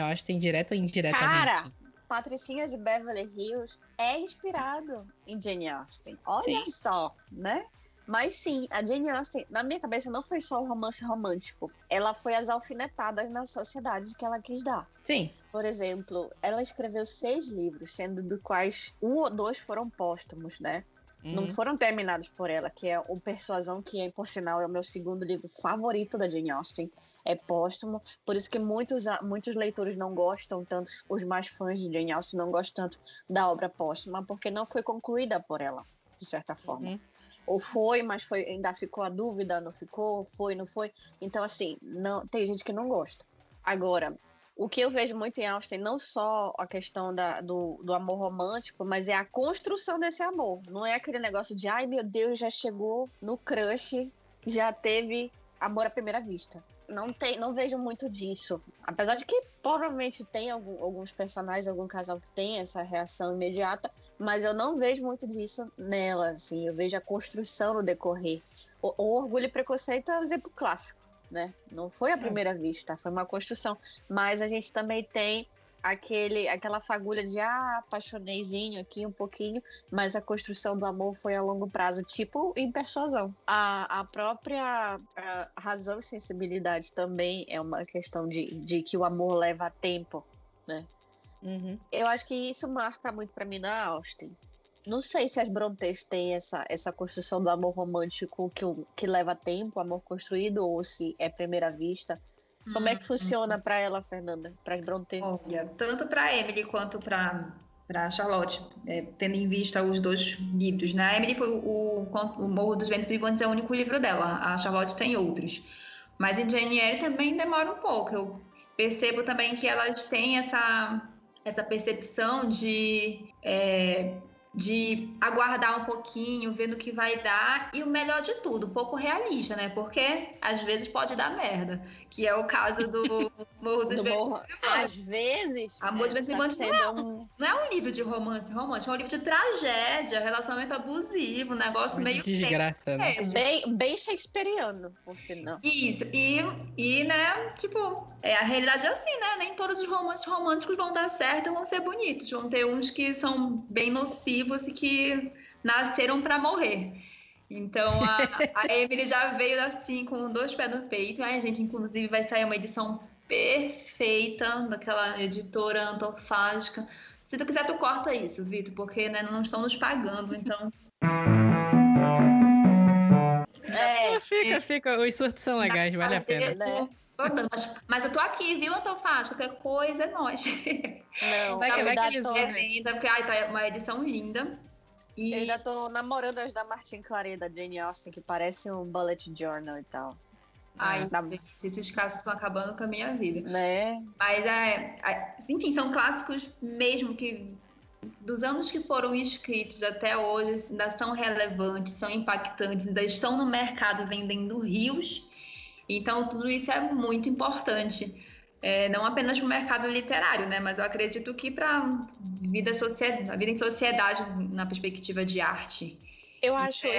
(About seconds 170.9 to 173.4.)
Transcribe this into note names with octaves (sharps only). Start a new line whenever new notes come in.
E3
A2
E3
B3
D3
B3
B3
F#3
F#3
D3